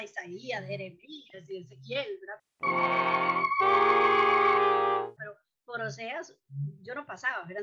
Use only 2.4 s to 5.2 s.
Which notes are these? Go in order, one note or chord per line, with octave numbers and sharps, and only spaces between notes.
D#2 C3 F3 C#6
A#2 G4 G#4